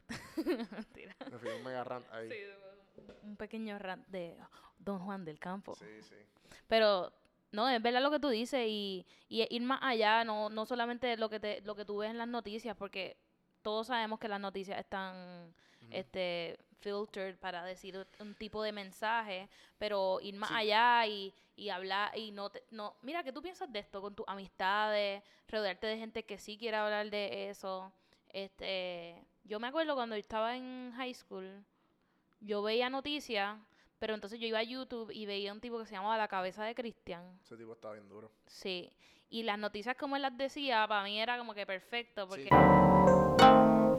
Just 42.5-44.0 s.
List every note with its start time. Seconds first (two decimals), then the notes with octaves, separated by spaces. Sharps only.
42.51 D#2 D3 F#3 C4 B5
43.07 C5
43.39 D#3 A3 C4 F#5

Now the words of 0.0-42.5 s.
Mentira. Me fui un mega rant ahí. Sí, un pequeño rant de Don Juan del Campo. sí. sí. Pero no, es verdad lo que tú dices y, y ir más allá, no, no solamente lo que te, lo que tú ves en las noticias, porque todos sabemos que las noticias están este filtered para decir un tipo de mensaje, pero ir más Sí. allá y, y hablar y no te- no, mira, ¿qué tú piensas de esto con tus amistades? Rodearte de gente que sí quiere hablar de eso. Este, yo me acuerdo cuando yo estaba en high school, yo veía noticias, pero entonces yo iba a YouTube y veía un tipo que se llamaba La Cabeza de Cristian. Ese tipo estaba bien duro. Sí. Y las noticias como él las decía, para mí era como que perfecto, porque Sí,